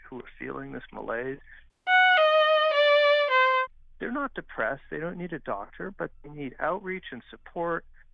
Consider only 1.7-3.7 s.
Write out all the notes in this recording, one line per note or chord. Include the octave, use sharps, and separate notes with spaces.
F#5
D#5
D5
C5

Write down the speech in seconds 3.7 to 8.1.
They're not depressed. They don't need a doctor, but they need outreach and support.